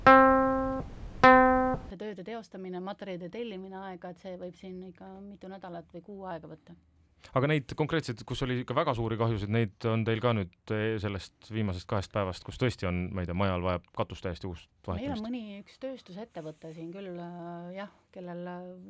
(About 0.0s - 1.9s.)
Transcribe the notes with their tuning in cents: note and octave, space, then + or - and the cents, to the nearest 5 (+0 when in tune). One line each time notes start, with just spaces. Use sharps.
C4 +20
C4 -30